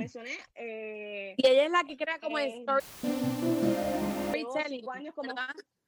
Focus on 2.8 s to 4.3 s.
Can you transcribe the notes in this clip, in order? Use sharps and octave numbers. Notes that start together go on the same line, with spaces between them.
B3 C4 D4
B2
E4
G#3 D#4 F4
C#2
G#3